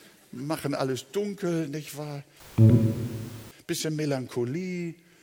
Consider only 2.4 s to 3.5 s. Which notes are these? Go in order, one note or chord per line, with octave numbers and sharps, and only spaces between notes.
A2
B2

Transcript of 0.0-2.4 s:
machen alles dunkel, nicht wahr?